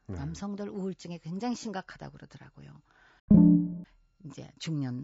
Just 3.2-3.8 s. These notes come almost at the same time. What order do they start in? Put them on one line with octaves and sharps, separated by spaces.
G#3 F3 D4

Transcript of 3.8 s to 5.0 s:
이제 중년.